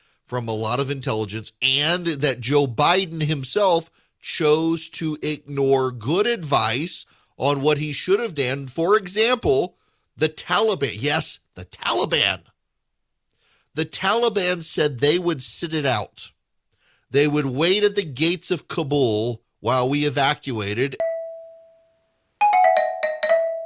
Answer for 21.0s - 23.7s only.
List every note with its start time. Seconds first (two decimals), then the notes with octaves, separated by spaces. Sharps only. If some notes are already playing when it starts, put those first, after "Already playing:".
Already playing: E5
22.41 G#5
22.53 F#5
22.64 E5
22.77 D#5
23.03 D#5
23.23 D#5
23.29 E5